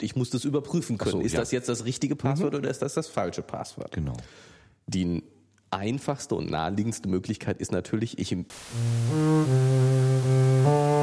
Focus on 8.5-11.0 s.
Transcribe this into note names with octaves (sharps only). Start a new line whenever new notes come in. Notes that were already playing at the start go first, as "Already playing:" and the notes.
A#2
D#3
C3
C3
D3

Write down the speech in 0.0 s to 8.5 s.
ich muss das überprüfen können. So, ist ja. das jetzt das richtige Passwort mhm. oder ist das das falsche Passwort? Genau. Die einfachste und naheliegendste Möglichkeit ist natürlich, ich